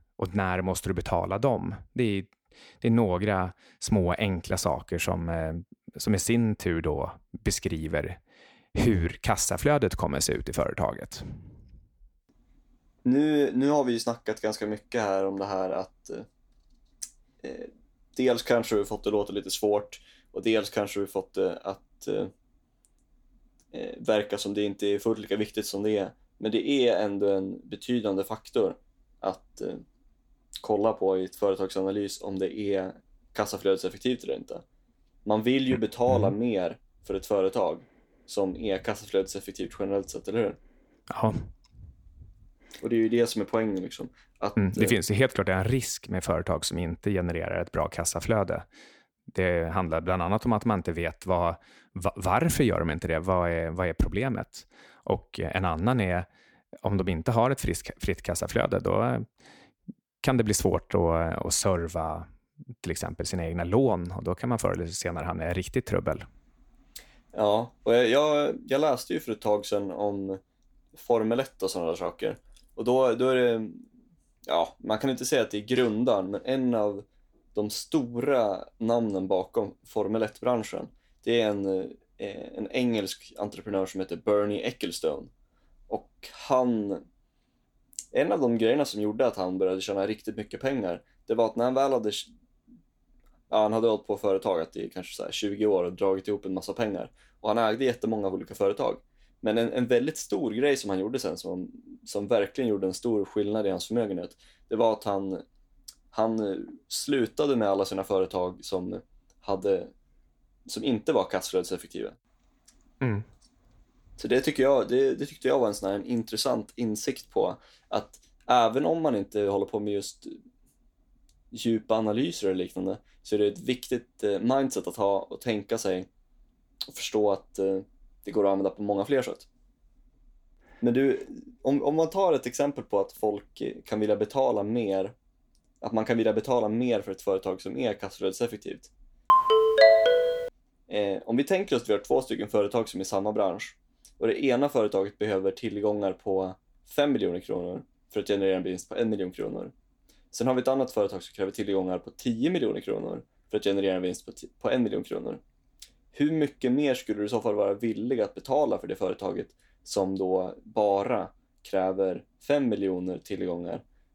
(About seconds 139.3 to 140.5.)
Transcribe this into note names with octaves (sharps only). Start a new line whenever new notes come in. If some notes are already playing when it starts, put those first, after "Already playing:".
Already playing: C6
A4
C#5 E5
B4